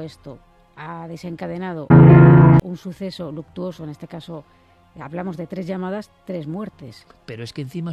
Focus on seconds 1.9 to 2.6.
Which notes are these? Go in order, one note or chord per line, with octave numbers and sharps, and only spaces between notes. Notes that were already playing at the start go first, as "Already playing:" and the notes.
Already playing: E1 E2 C#3 E3
F4
E4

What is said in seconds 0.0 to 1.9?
esto ha desencadenado